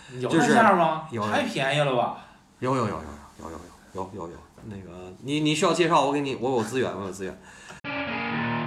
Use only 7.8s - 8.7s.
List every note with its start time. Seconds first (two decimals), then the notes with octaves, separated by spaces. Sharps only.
7.85 C#4 D5
8.07 A#3 G#4
8.31 D#2 A#2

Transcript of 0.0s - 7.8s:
有就是那样吗？有太便宜了吧？有有有有有有有有有有有那个你你需要介绍，我给你，我有资源，我有资源。